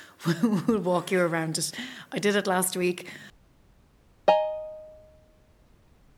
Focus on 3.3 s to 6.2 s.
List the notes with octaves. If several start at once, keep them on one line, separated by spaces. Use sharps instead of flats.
D#5 G#5 A#5